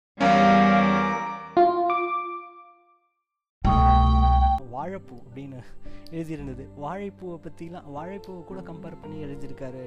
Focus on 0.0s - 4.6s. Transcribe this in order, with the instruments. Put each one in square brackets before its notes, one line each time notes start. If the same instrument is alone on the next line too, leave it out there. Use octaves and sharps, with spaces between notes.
[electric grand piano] E2 C#4 [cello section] G3 [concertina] A#4 D6 [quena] F5
[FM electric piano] F4
D6
[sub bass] C2 [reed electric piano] B2 C#6 D#6 [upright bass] A3 [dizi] G5